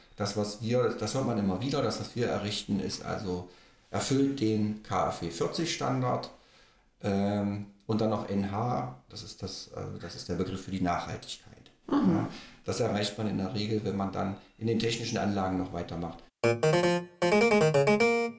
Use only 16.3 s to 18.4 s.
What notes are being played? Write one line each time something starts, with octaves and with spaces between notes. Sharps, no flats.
A#2
D#3
F3
F3
F3
G#3
A#3
G#3
D#3
C#3
G#3
A#3